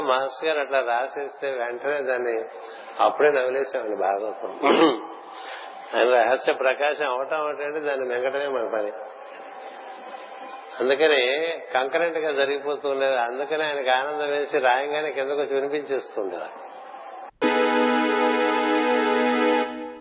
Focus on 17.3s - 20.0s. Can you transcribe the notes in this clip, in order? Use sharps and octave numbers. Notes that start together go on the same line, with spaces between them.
B3 D#4 G#4 A4 B4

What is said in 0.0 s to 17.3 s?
మాస్టర్ గారు అట్లా రాసేస్తే వెంటనే దాన్ని అప్పుడే నవ్వులేసామని భాగవతం ఆయన రహస్య ప్రకాశం అవటం అంటే దాన్ని మెంగటమే మన పని. అందుకని కంకరెంట్గా జరిగిపోతుండేది అందుకని ఆయనకు ఆనందం వేసి రాయంగానే కిందకు వచ్చి వినిపించేస్తుండేది.